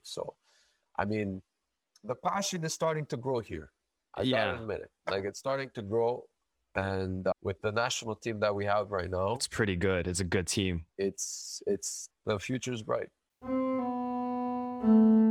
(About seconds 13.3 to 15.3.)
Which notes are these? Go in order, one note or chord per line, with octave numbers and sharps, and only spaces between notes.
C4
B3
A3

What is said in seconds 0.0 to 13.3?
So, I mean, the passion is starting to grow here I yeah. gotta admit it. Like it's starting to grow, And uh, with the national team that we have right now, It's pretty good. It's a good team. it's it's the future's bright.